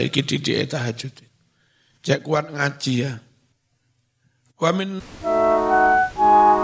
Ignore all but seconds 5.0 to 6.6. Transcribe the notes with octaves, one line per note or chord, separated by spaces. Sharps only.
A3 D#4 F#4 E5
F#5
G#3 D#4 F#4 G#5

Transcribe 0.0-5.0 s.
didik tahajud. Cek kuat ngaji ya. Wa min